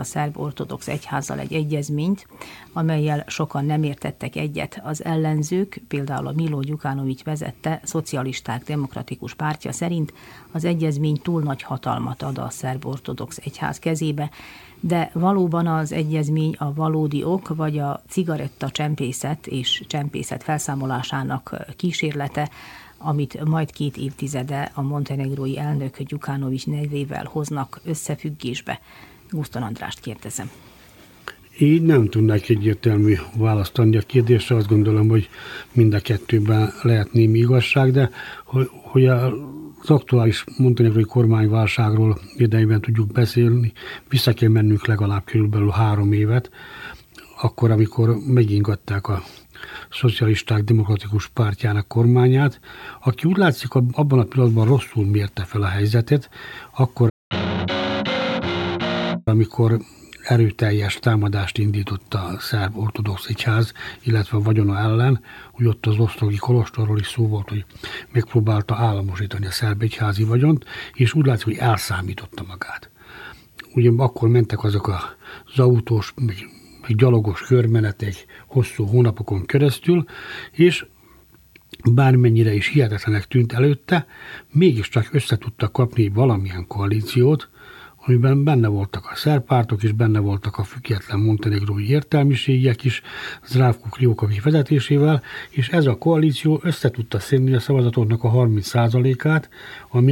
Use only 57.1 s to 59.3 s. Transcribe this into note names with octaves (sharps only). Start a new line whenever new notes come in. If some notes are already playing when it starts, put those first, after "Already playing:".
F#2 F3 G#3
G#3 C#4 F#4 C#5
F#3 A#3 C#4 F#4 C5
F#2 F3 C4 F4 G#4
F3 A#3 F4 A#4 D#5